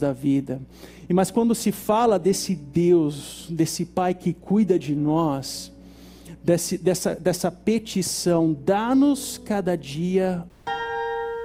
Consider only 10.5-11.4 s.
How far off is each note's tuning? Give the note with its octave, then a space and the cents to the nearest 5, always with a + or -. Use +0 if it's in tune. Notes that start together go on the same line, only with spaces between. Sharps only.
A#4 -10 G5 +35 A#5 +0